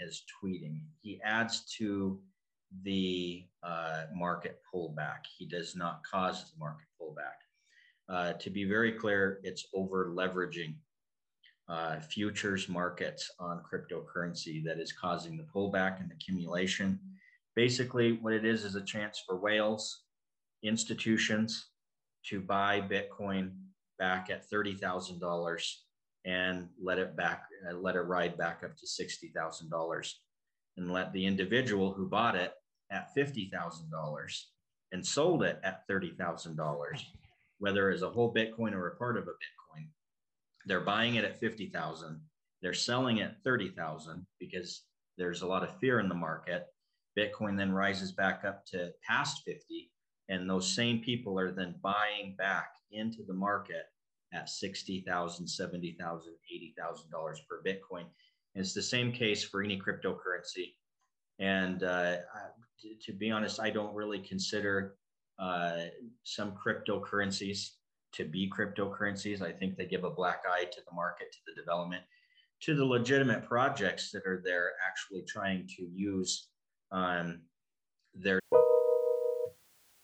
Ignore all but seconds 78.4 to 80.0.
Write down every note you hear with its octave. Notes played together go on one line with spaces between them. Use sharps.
A#4 B4 D#5